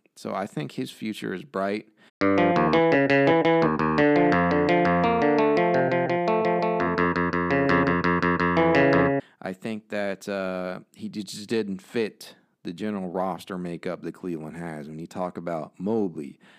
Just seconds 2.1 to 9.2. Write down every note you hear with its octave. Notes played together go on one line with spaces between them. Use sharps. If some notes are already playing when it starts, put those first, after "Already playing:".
G2
F3
D#2
E3
C#3
C#3
E3
E3
D#2
D#2
D3
F3
F2
D3
F3
F2
A#3
D3
A3
F3
C3
F3
F3
A3
F3
A3
F2
F2
F2
F2
C#3
F2
F2
F2
F2
F2
E3
C#3
F2